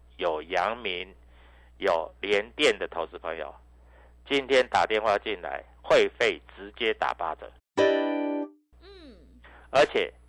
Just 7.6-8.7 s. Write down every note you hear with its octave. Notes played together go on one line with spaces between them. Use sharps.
D4 E4 G4 B4 D5 D#5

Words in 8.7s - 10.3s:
嗯，而且